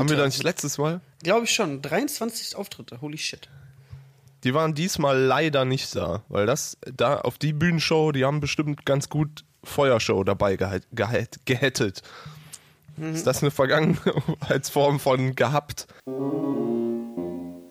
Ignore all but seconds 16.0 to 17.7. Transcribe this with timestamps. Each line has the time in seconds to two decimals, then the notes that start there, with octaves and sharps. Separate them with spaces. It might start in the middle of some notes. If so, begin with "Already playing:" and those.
16.07 C3
16.19 C#3
16.30 D#3
16.42 C#3
16.54 A#2
17.17 F2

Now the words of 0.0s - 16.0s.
Haben wir da nicht letztes Mal? Glaube ich schon. 23 Auftritte. Holy shit. Die waren diesmal leider nicht da, weil das da auf die Bühnenshow, die haben bestimmt ganz gut Feuershow dabei gehettet. Mhm. Ist das eine Vergangenheitsform von gehabt?